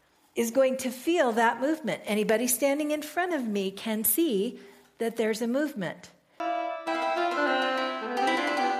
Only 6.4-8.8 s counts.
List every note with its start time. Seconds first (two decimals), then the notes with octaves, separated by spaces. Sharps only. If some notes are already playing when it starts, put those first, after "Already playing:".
Already playing: E4 D5 F5
6.87 E4 E5 G5
6.95 F5
7.02 E5 G5
7.16 F4 D5 F5
7.31 C5 E5
7.37 D4
7.47 C4 C5
7.62 F4
7.77 E4
8.02 A3
8.07 B3
8.17 G4
8.22 C4
8.27 E4
8.37 D4 F4
8.47 E4
8.57 B3 G4